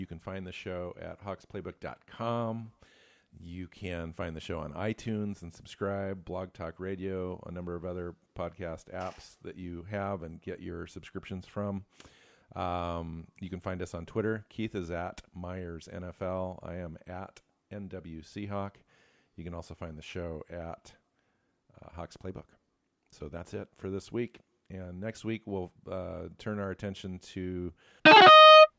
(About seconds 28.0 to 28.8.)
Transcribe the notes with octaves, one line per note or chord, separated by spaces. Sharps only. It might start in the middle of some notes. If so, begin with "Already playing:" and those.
D#4
A4
G#4
F#4
D#5